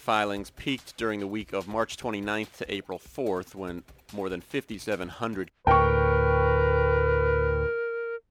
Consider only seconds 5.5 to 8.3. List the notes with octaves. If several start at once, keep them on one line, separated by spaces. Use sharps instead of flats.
D2 A2 A#4 B4 G5 C#6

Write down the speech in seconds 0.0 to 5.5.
filings peaked during the week of March 29th to April 4th when more than 5,700